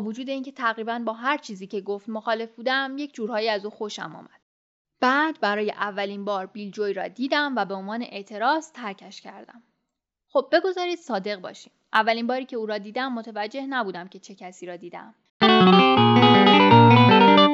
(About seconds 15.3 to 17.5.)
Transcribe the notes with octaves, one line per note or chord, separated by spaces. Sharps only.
A3 G4
F#4
F#3
F#4
G4
C4
A#2 G#4
B3
G#4
G3
G#4
D4
B4
A#2 A#4
B3
B4
G3 A4
A#4
D4
D5